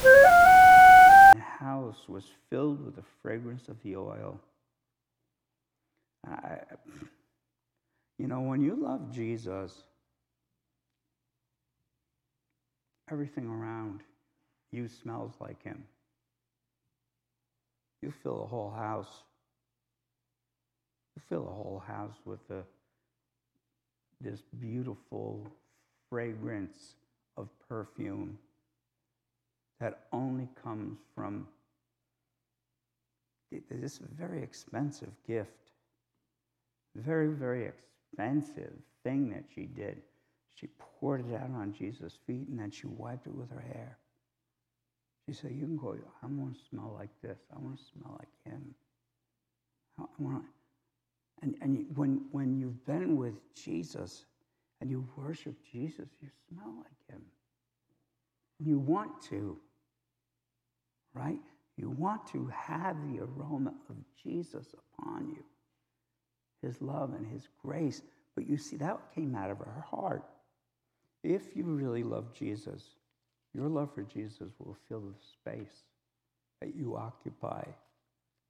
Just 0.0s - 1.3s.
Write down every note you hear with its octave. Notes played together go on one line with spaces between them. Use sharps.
C5
C#5
F#5
F5
F#5
G5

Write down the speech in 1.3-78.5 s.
the house was filled with the fragrance of the oil. I, you know, when you love Jesus, everything around you smells like him. You fill a whole house. You fill a whole house with the, this beautiful fragrance of perfume that only comes from this very expensive gift. Very, very expensive thing that she did. She poured it out on Jesus' feet and then she wiped it with her hair. She said, You can go, I want to smell like this. I want to smell like him. I want and and you, when, when you've been with Jesus and you worship Jesus, you smell like him. You want to, right? You want to have the aroma of Jesus upon you, his love and his grace. But you see, that came out of her heart. If you really love Jesus, your love for Jesus will fill the space that you occupy,